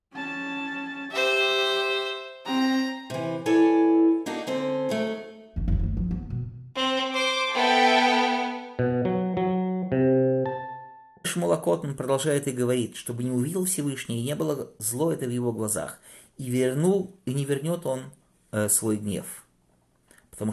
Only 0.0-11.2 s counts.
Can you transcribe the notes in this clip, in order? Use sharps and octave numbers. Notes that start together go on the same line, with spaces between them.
C#4 A5
G4 C5 E5
C4 A#5
C3 E3
E3 E4 A4 C#5 D5 G#5
A#3 D4 D#4 F#4 A4
D3 C4 C#4
D#2 F#3 A3
F#1 D3
F#1 D#2
G1 A3
F3 F#3
B3
B2
C4
C5 D6
B3 A4 E5 G5
B2
F#3
F#3
C3
A5